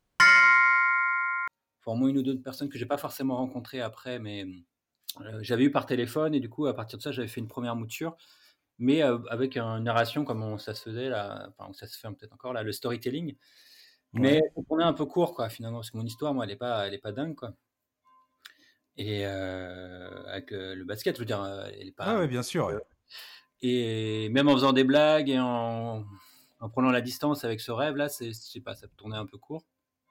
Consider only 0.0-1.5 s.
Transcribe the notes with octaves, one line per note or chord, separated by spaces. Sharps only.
C6 F6 A6 A#6 C7 C#7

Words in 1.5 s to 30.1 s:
enfin, au moins une ou deux personnes que j'ai pas forcément rencontrées après, mais euh, j'avais eu par téléphone et du coup à partir de ça j'avais fait une première mouture, mais euh, avec une narration comme ça se faisait là, enfin ça se fait peut-être encore là, le storytelling. Mais on est un peu court, quoi, finalement, parce que mon histoire, moi, elle est pas, elle est pas dingue, quoi. et avec le basket, je veux dire, elle est pas. Ah ouais, bien sûr. Et même en faisant des blagues et en, en prenant la distance avec ce rêve là, c'est, je sais pas, ça tournait un peu court.